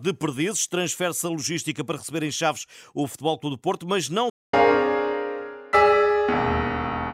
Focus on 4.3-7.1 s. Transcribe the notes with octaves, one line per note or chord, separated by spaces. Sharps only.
C4 D4 G#4 A#4 C#5 F5
G#4 D5 E6 B6
E1 D#2